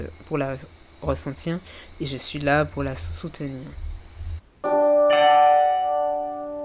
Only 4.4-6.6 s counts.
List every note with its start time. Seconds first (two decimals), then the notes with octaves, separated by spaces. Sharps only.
4.64 D4 G4
5.11 D5 F#5